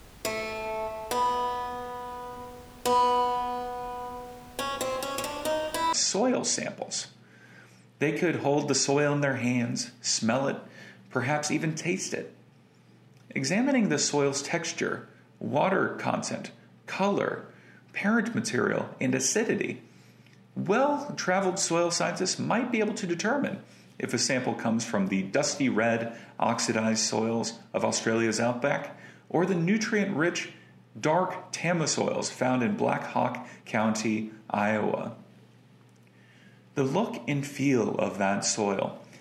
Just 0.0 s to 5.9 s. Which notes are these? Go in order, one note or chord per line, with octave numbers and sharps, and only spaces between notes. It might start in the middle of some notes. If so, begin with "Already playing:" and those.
A3
B3
B3
C#4
C4
C#4
C#4
D4
D#4
E4